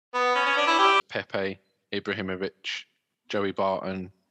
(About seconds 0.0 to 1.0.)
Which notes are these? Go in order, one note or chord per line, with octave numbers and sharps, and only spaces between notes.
B3
C#4
C#4
D4
E4
G4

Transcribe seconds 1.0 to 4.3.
Pepe, Ibrahimovic, Joey Barton,